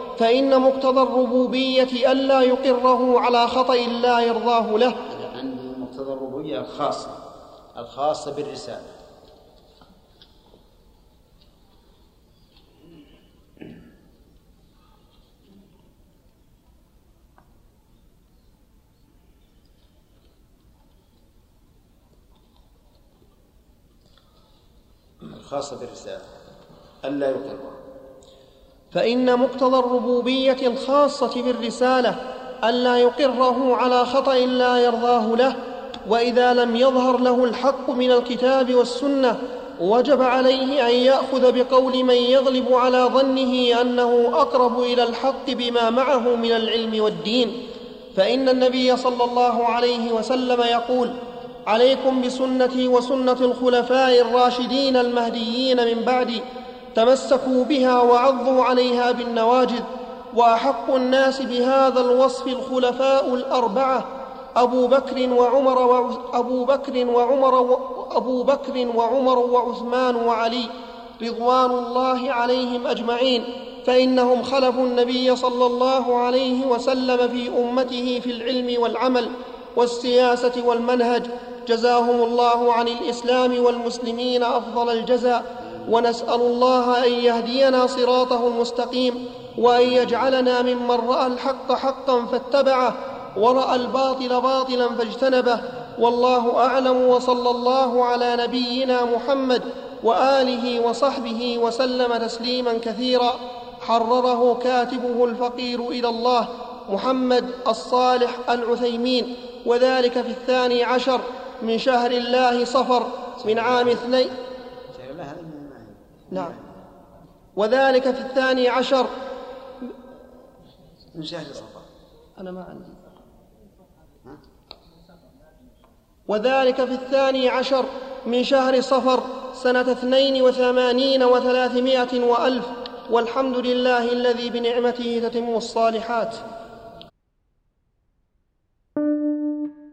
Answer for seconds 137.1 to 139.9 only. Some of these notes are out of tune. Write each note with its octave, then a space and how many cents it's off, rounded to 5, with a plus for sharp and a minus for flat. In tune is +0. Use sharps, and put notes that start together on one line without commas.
D4 +25